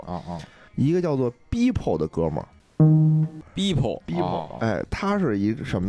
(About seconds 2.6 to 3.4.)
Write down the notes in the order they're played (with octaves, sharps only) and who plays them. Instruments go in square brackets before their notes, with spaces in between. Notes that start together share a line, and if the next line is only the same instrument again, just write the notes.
[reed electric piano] D#3